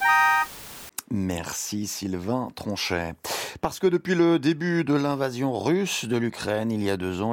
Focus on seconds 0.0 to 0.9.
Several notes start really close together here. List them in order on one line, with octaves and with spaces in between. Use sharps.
G5 A#5 D#6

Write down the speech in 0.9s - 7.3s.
Merci Sylvain Tronchet. Parce que depuis le début de l'invasion russe de l'Ukraine, il y a deux ans,